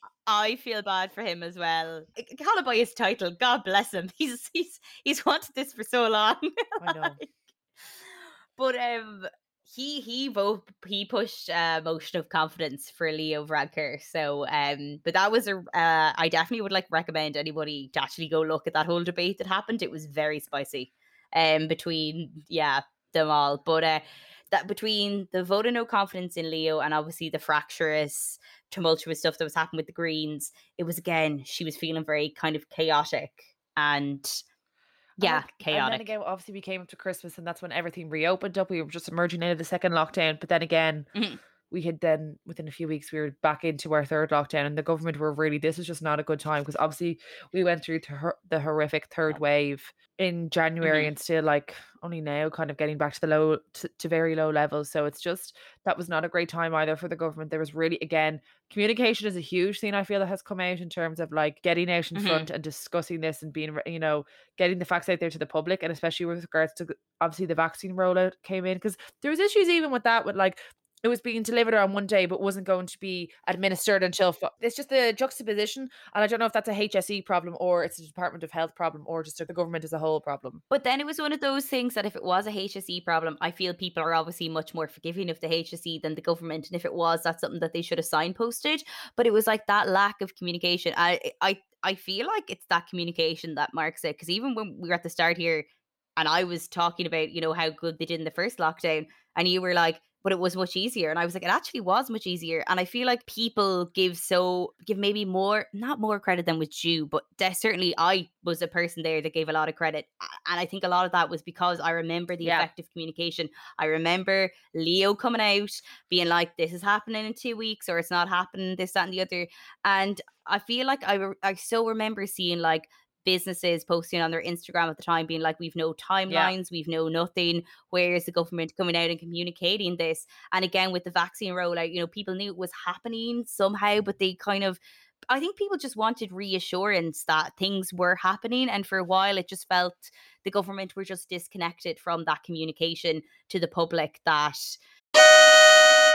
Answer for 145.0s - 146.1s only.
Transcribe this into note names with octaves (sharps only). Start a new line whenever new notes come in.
D#5 F#5